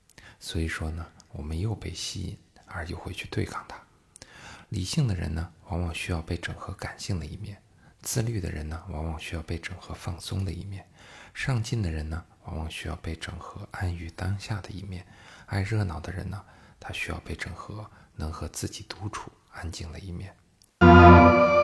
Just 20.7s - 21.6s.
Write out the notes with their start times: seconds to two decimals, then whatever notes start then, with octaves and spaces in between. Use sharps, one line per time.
20.81 F2 F3 B3 F5
20.99 D#5
21.09 D5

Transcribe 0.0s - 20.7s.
所以说呢，我们又被吸引，而又会去对抗它。理性的人呢，往往需要被整合感性的一面；自律的人呢，往往需要被整合放松的一面；上进的人呢。往往需要被整合安于当下的一面，爱热闹的人呢，他需要被整合能和自己独处安静的一面，